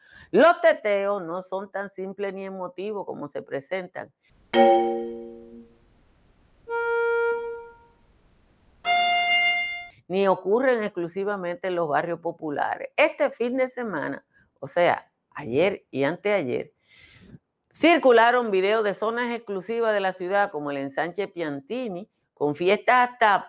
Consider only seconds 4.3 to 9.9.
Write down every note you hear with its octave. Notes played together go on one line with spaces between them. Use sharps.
A#3 F4 A#4 C#5 G5
A#4
F5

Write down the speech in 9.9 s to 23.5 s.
ni ocurren exclusivamente en los barrios populares. Este fin de semana, o sea, ayer y anteayer, circularon videos de zonas exclusivas de la ciudad como el ensanche Piantini, con fiestas hasta